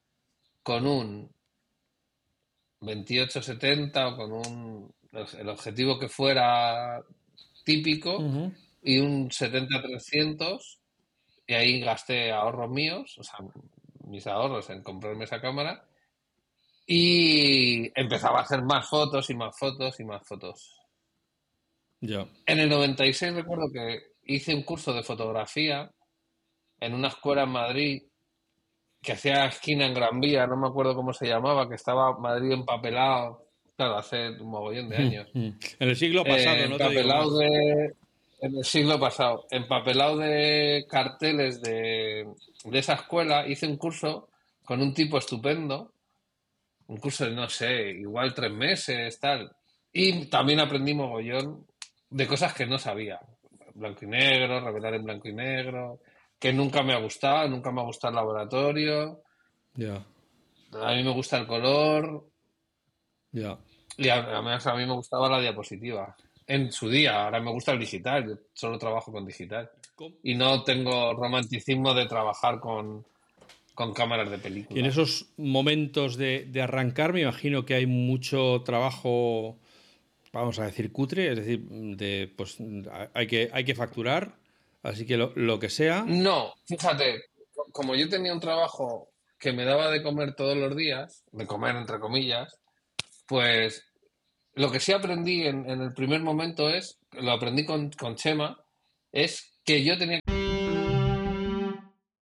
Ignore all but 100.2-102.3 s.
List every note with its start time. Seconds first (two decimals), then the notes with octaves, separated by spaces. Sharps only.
100.28 G3 E4
100.47 F#3
100.67 E3
100.86 C3
101.06 E3
101.25 F#3
101.45 A3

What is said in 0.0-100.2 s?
con un 2870 o con un el objetivo que fuera típico y un 70-300 y ahí gasté ahorros míos, o sea, mis ahorros en comprarme esa cámara y empezaba a hacer más fotos y más fotos y más fotos. Ya. En el 96 recuerdo que hice un curso de fotografía en una escuela en Madrid que hacía esquina en Gran Vía, no me acuerdo cómo se llamaba, que estaba Madrid empapelado, claro, hace un mogollón de años. En el siglo pasado, Eh, no te digo empapelado de, en el siglo pasado, empapelado de carteles de, de esa escuela, hice un curso con un tipo estupendo, un curso de, no sé, igual tres meses, tal. Y también aprendí mogollón de cosas que no sabía. Blanco y negro, revelar en blanco y negro, que nunca me ha gustado, nunca me ha gustado el laboratorio. Ya, A mí me gusta el color ya. y además a mí me gustaba la diapositiva. En su día, ahora me gusta el digital, yo solo trabajo con digital. Y no tengo romanticismo de trabajar con, con cámaras de película. Y en esos momentos de, de arrancar, me imagino que hay mucho trabajo, vamos a decir, cutre, es decir, de, pues hay que, hay que facturar, así que lo, lo que sea. No, fíjate, co- como yo tenía un trabajo que me daba de comer todos los días, de comer entre comillas, pues lo que sí aprendí en, en el primer momento es, lo aprendí con, con Chema, es que yo tenía